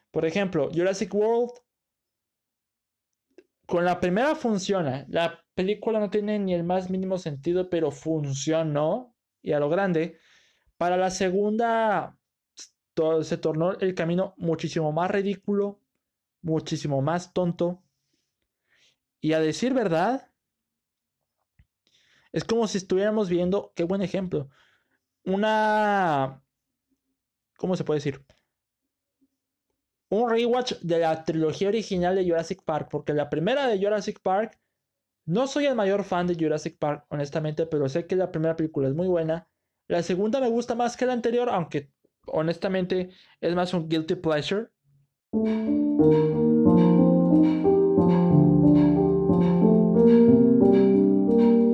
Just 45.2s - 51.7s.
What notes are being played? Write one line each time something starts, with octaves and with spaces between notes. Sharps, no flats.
A3
D4
D#3
A#3
F3
C4
D#4
G4
F3
D2
D4
G4
F3
A3
A#3
C3
G3
D4
A#3